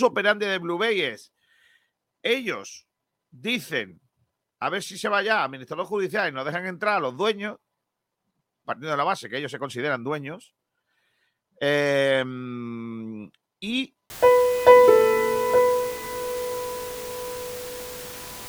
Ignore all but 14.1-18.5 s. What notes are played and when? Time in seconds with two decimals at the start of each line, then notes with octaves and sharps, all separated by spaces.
14.22 B4
14.67 B4
14.88 A4
15.53 B4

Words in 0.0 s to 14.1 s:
operandi de Blue Bay es, ellos dicen, a ver si se va ya administrador judicial y no dejan entrar a los dueños, partiendo de la base que ellos se consideran dueños, eh, y